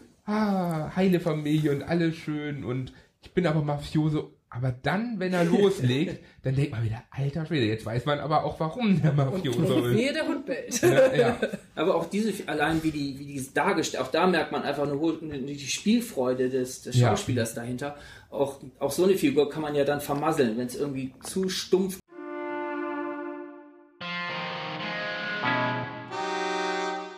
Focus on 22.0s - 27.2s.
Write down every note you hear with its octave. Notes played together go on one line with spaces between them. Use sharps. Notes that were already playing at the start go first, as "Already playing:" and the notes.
D4 F4
F3
D#3 F3
F3 G#3
B2 C#4 E4
F#3 D#4 G4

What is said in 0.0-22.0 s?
ah, heile Familie und alles schön und ich bin aber Mafioso. Aber dann, wenn er loslegt, dann denkt man wieder, alter Schwede, jetzt weiß man aber auch, warum der Mafioso ist. Wehe, der Hund bellt. Ja, ja. Aber auch diese, allein wie die, wie die es dargestellt, auch da merkt man einfach eine, die Spielfreude des, des Ja. Schauspielers dahinter. Auch, auch so eine Figur kann man ja dann vermasseln, wenn es irgendwie zu stumpf